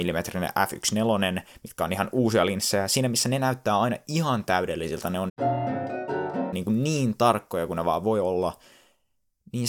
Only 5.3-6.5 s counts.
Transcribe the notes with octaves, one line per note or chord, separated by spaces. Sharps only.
E2 B2 C#4 D4 E5 F5
F2 G#2 C#3 E3 C4
F#4 D#5
F#2 D3 F#4 G4 E5 A#5
F#3 G3 A#3 C4 E4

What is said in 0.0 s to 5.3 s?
mm F1.4, mitkä on ihan uusia linssejä, siinä missä ne näyttää aina ihan täydellisiltä, ne on